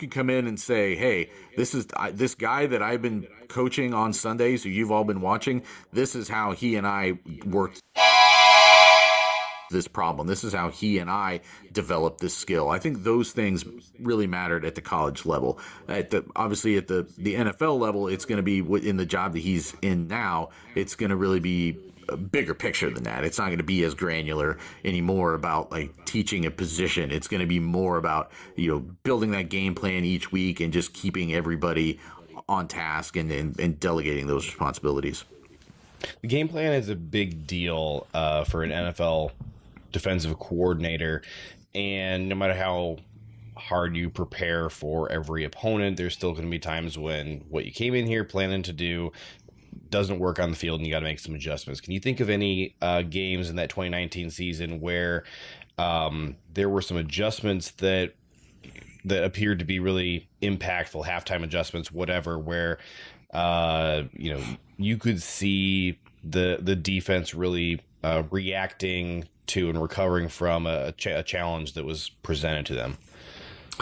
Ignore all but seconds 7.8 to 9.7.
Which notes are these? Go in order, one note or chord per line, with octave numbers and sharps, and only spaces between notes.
E5 F#5 G#5 B5 C6 D6